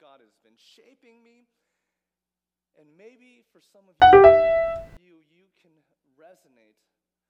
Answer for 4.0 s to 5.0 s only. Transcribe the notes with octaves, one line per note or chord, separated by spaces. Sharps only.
F#5
G4
E5